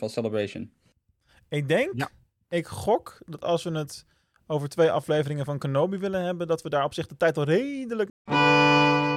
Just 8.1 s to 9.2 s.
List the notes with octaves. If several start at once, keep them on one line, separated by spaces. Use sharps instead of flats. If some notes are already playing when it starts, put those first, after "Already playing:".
D3 B4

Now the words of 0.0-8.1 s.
van Celebration. Ik denk, Ja. ik gok dat als we het over twee afleveringen van Kenobi willen hebben. Dat we daar op zich de tijd al redelijk